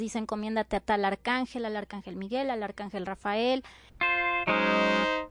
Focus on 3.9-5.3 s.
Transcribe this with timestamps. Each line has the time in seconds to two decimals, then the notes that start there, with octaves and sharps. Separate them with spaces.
4.01 F4 C5
4.47 F#3 G#3 C#4 D#4 C5